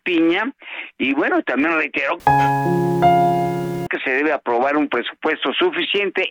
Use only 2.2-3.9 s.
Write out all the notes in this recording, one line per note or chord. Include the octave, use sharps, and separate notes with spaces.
C#3 G#5
F3
C#3 F5